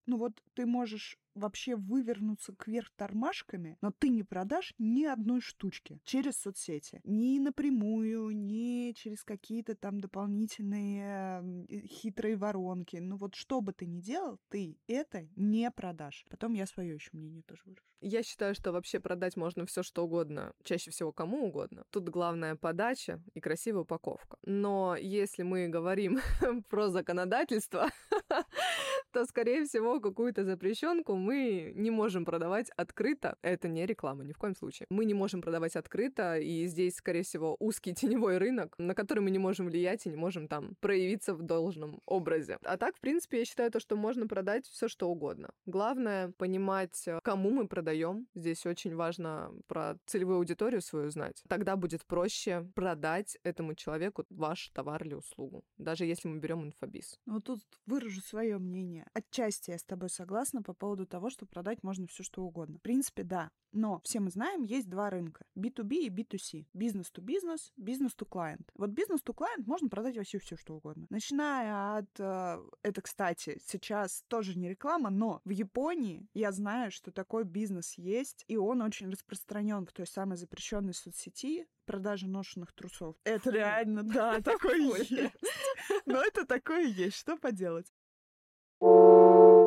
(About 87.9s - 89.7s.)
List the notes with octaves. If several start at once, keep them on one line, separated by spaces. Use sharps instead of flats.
F#3 F4 A4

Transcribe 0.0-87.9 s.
Ну вот ты можешь вообще вывернуться кверх тормашками, но ты не продашь ни одной штучки через соцсети. Ни напрямую, ни через какие-то там дополнительные хитрые воронки. Ну вот что бы ты ни делал, ты это не продашь. Потом я свое еще мнение тоже выражу. Я считаю, что вообще продать можно все что угодно, чаще всего кому угодно. Тут главная подача и красивая упаковка. Но если мы говорим про законодательство, то, скорее всего, какую-то запрещенку мы не можем продавать открыто. Это не реклама, ни в коем случае. Мы не можем продавать открыто, и здесь, скорее всего, узкий теневой рынок, на который мы не можем влиять и не можем там проявиться в должном образе. А так, в принципе, я считаю то, что можно продать все что угодно. Главное понимать, кому мы продаем. Здесь очень важно про целевую аудиторию свою знать. Тогда будет проще продать этому человеку ваш товар или услугу, даже если мы берем инфобиз. Ну, тут выражу свое мнение мнение. Отчасти я с тобой согласна по поводу того, что продать можно все что угодно. В принципе, да. Но все мы знаем, есть два рынка. B2B и B2C. Бизнес-то-бизнес, бизнес-то-клиент. Вот бизнес-то-клиент можно продать вообще все, что угодно. Начиная от... Э, это, кстати, сейчас тоже не реклама, но в Японии я знаю, что такой бизнес есть, и он очень распространен в той самой запрещенной соцсети, продажи ношенных трусов. Это реально, да, такое есть. Но это такое есть, что поделать.